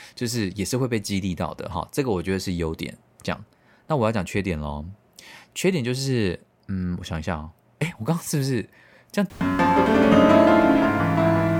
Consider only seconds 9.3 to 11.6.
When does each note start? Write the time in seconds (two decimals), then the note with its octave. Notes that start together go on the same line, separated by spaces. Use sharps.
9.41 F#2
9.59 F#2 F3
9.76 F3 G3
9.86 A3
9.94 C#3 D4
10.02 C#4
10.12 F#2 D#4
10.29 F#2 E4
10.47 F3 F4
10.65 C#3
10.76 E4
10.82 G#2 F4
11.00 E3
11.17 G#2 E4
11.35 E3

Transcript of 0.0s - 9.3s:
就是也是会被激励到的哈。这个我觉得是优点。这样，那我要讲缺点喽。缺点就是，嗯，我想一下哦，哎，我刚刚是不是这样？